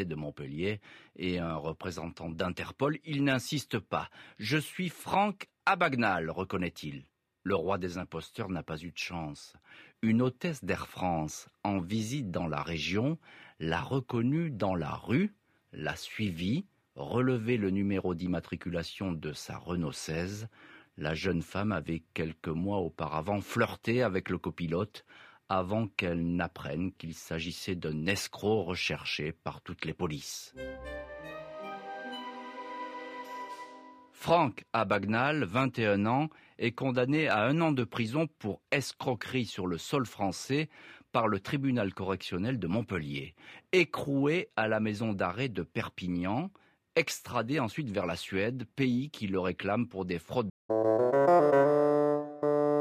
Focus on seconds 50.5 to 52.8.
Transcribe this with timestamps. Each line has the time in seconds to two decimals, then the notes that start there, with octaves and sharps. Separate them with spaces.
50.70 A2
50.84 A2
50.99 B2
51.13 C#3
51.28 F3
51.40 D3
51.52 C#3
51.65 D3
52.43 D3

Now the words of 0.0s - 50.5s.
de Montpellier et un représentant d'Interpol, il n'insiste pas. Je suis Franck Abagnal, reconnaît-il. Le roi des imposteurs n'a pas eu de chance. Une hôtesse d'Air France, en visite dans la région, l'a reconnu dans la rue, l'a suivi, relevé le numéro d'immatriculation de sa Renault 16. La jeune femme avait quelques mois auparavant flirté avec le copilote avant qu'elle n'apprenne qu'il s'agissait d'un escroc recherché par toutes les polices. Franck Abagnal, 21 ans, est condamné à un an de prison pour escroquerie sur le sol français par le tribunal correctionnel de Montpellier, écroué à la maison d'arrêt de Perpignan, extradé ensuite vers la Suède, pays qui le réclame pour des fraudes